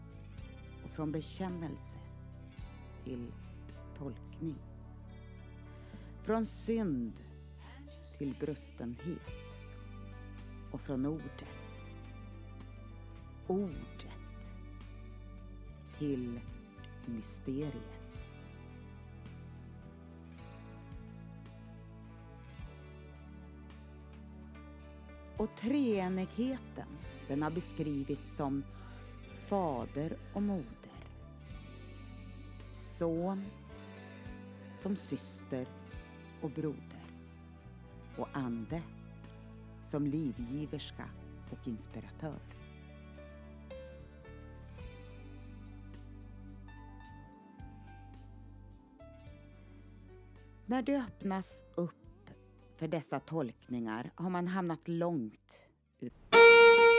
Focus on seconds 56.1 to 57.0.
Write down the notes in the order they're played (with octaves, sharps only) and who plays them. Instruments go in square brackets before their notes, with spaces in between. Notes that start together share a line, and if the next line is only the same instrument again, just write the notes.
[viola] A#4